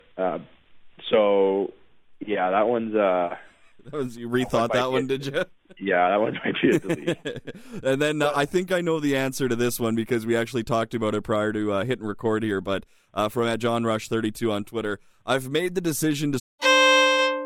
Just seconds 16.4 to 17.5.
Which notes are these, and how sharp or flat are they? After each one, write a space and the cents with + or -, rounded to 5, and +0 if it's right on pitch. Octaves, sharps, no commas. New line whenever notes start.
D4 +0 C5 +0